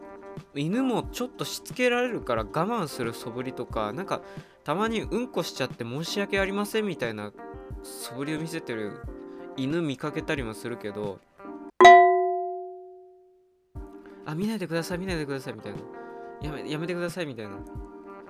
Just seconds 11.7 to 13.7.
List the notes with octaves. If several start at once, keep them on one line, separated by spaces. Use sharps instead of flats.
F#4 F5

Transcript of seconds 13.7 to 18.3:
あ見ないでください見ないでくださいみたいな。やめやめてくださいみたいな。